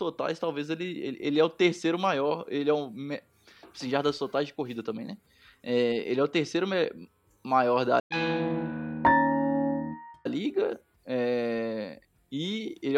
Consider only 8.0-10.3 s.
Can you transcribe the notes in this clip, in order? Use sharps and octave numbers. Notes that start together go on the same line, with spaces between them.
D#2 E3 B4 G#5
C#4 A#5 A6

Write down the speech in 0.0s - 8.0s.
totais, talvez ele, ele, ele é o terceiro maior. Ele é um. Assim, jardas totais de corrida também, né? É, ele é o terceiro maior da